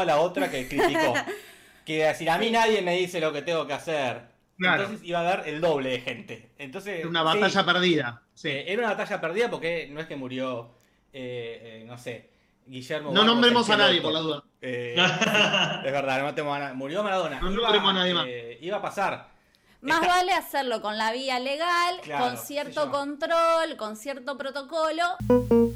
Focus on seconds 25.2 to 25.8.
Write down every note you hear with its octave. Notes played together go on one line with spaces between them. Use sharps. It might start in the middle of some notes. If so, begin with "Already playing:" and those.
Already playing: B1 A#2 G#3
B3 B4
A#3 A#4